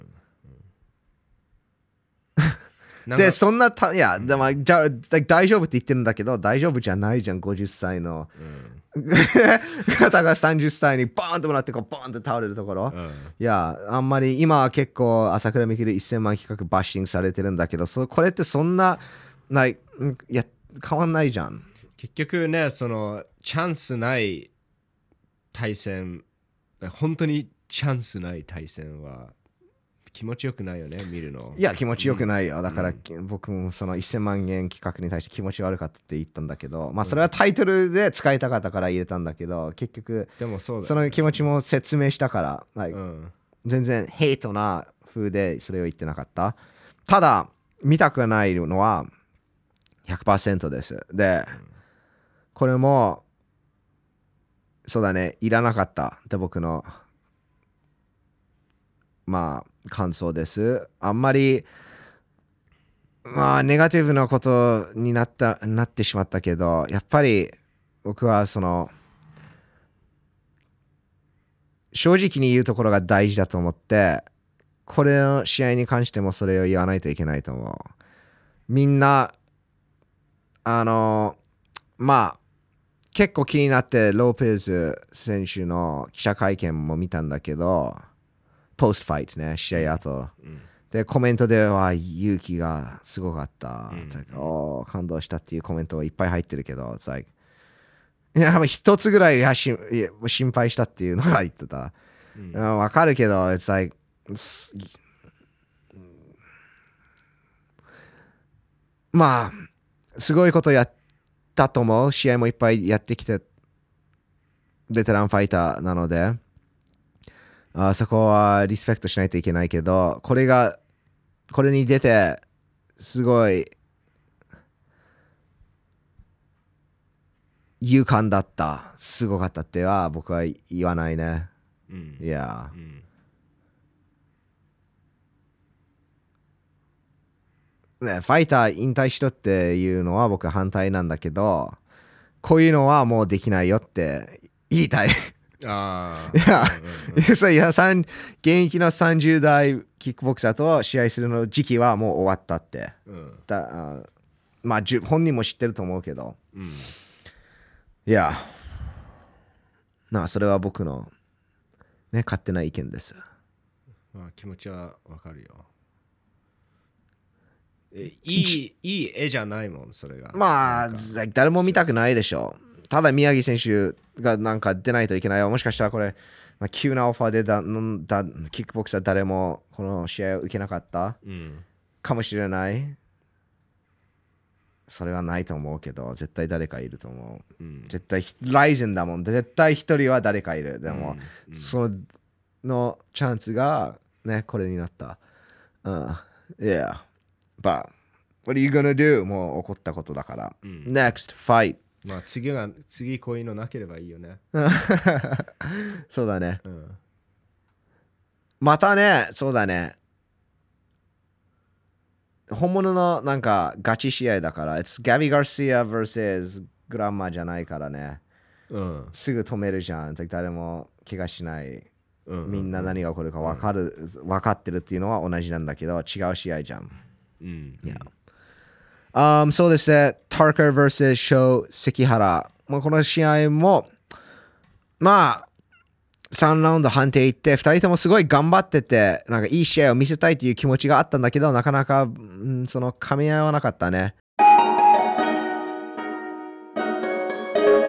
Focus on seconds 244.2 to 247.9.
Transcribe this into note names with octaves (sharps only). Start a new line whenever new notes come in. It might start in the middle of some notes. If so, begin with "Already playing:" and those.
D#4 F#4 A#4 G#5
A#5
G#5
D#5
F#5
D#4 F#4 A#4 D#5
D#4 F#4 A#4
D#4 F#4 A#4 D#5
C#5
C#5
D#4 G#4 D#5
C#5